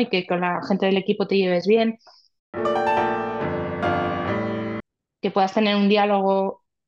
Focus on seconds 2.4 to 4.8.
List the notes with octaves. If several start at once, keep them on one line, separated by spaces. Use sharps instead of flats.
A#1 A#2 A3
D5
G5
A5
A#1 A#2 A3 G5
G1 F2 D3
G1 F2 D3 F5
A1 A2 G3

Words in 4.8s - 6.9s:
que puedas tener un diálogo